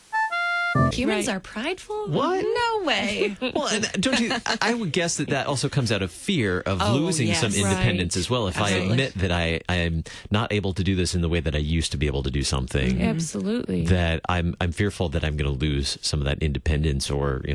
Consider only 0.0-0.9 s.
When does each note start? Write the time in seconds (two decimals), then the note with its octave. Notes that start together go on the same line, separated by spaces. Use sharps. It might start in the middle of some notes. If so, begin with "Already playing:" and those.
0.14 A5
0.32 F5
0.75 F1 C3 D5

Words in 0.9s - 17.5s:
Humans Right. are prideful? What? No way. Well, and don't you? I- I would guess that that also comes out of fear of Oh, losing yes. some independence Right. as well. If I admit that I I am not able to do this in the way that I used to be able to do something, Absolutely. that I'm I'm fearful that I'm going to lose some of that independence, or you